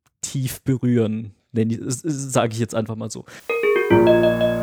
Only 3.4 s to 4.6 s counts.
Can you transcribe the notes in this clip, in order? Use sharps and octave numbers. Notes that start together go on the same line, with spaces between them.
A#4
G#4
F#4
A#1 A#2 F3 A#3 F4
D#5
D#5
D#5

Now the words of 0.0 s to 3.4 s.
tief berühren. Sage ich jetzt einfach mal so.